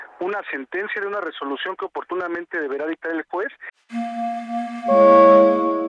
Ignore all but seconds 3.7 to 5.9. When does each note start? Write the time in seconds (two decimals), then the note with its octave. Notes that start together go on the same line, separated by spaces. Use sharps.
3.91 A#3
4.89 G#3 E4 C#5